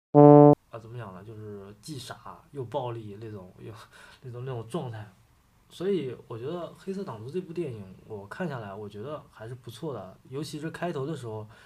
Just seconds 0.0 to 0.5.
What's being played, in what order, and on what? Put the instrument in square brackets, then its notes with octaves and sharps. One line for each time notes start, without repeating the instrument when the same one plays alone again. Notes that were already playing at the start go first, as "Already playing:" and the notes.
[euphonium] D3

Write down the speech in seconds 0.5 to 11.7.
啊，怎么讲呢？就是既傻又暴力那种，又那种那种状态，所以我觉得《黑色党徒》这部电影我看下来，我觉得还是不错的，尤其是开头的时候，